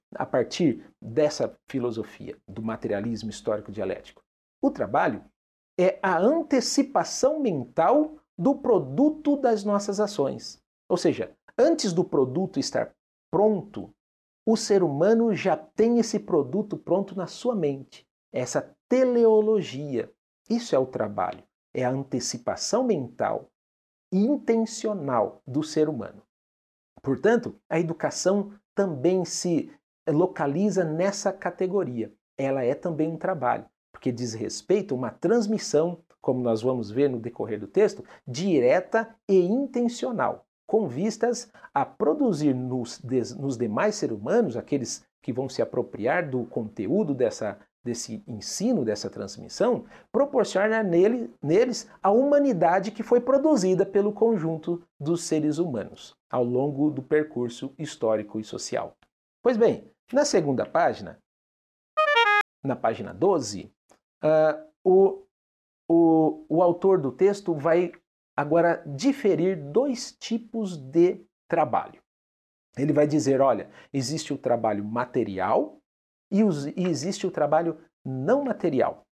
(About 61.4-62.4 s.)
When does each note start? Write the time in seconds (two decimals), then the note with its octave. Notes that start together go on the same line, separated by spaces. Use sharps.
61.97 D#5
62.06 D5
62.15 A#4
62.25 G#4